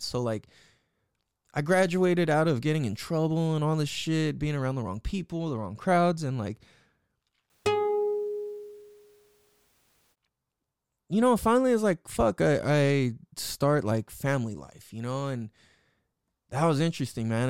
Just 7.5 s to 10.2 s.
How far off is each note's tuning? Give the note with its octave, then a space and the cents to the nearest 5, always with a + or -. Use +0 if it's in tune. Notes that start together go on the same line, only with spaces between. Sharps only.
G#4 +0